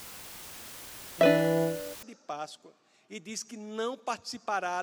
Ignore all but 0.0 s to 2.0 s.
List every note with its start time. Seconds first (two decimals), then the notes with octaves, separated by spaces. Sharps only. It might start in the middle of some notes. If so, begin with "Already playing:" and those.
1.21 E3 D4 B4 E5